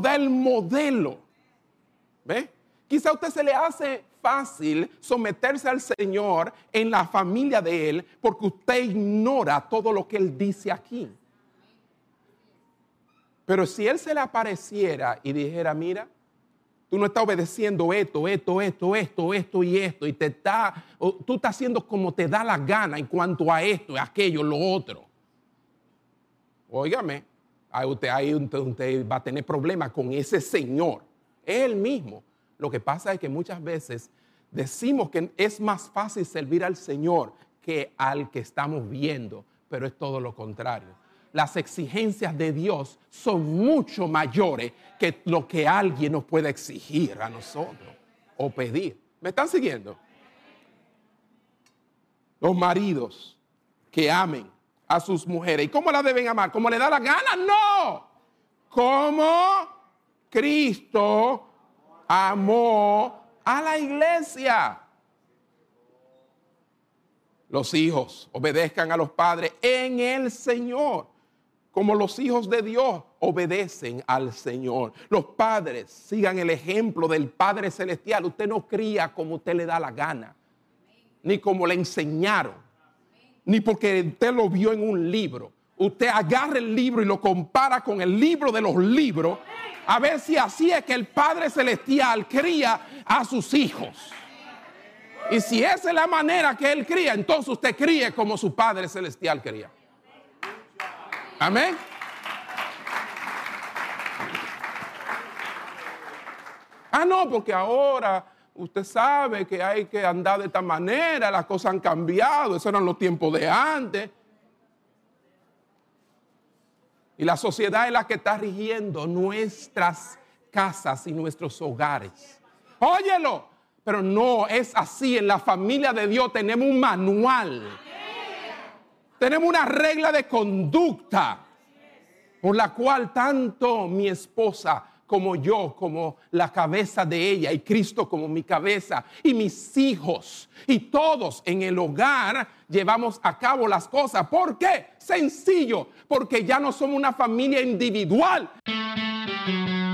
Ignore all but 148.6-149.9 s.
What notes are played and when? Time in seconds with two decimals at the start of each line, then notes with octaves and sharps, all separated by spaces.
148.68 A3
148.97 A3
149.27 G3
149.46 F#3
149.67 F#3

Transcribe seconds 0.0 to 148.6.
da el modelo. ¿Ve? Quizá a usted se le hace fácil someterse al Señor en la familia de Él porque usted ignora todo lo que Él dice aquí. Pero si Él se le apareciera y dijera, mira, tú no estás obedeciendo esto, esto, esto, esto, esto y esto, y te está, tú estás haciendo como te da la gana en cuanto a esto, aquello, lo otro. Óigame, ahí usted, ahí usted va a tener problemas con ese Señor. El mismo. Lo que pasa es que muchas veces decimos que es más fácil servir al Señor que al que estamos viendo, pero es todo lo contrario. Las exigencias de Dios son mucho mayores que lo que alguien nos puede exigir a nosotros o pedir. ¿Me están siguiendo? Los maridos que amen a sus mujeres. ¿Y cómo la deben amar? ¿Cómo le da la gana? No. Como Cristo amó a la iglesia. Los hijos obedezcan a los padres en el Señor, como los hijos de Dios obedecen al Señor. Los padres sigan el ejemplo del Padre Celestial. Usted no cría como usted le da la gana, ni como le enseñaron, ni porque usted lo vio en un libro. Usted agarra el libro y lo compara con el libro de los libros a ver si así es que el Padre Celestial cría a sus hijos. Y si esa es la manera que Él cría, entonces usted críe como su Padre Celestial cría. Amén. Ah, no, porque ahora usted sabe que hay que andar de esta manera, las cosas han cambiado, esos eran los tiempos de antes. Y la sociedad es la que está rigiendo nuestras casas y nuestros hogares. Óyelo, pero no es así. En la familia de Dios tenemos un manual. Tenemos una regla de conducta. por la cual tanto mi esposa como yo, como la cabeza de ella, y Cristo como mi cabeza, y mis hijos, y todos en el hogar llevamos a cabo las cosas. ¿Por qué? Sencillo, porque ya no somos una familia individual,